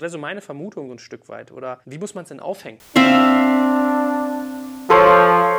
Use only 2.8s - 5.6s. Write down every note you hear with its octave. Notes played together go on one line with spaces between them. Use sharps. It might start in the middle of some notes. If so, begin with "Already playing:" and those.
C4 D4 E5 F5
F3 A4 C5 C#5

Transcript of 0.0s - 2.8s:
Das wäre so meine Vermutung so ein Stück weit. Oder wie muss man es denn aufhängen?